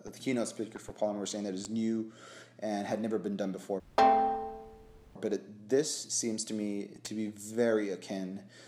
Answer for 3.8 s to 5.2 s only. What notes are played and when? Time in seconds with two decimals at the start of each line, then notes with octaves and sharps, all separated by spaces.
3.98 A3 C4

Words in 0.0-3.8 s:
the keynote speaker for Polymer was saying that it's new and had never been done before.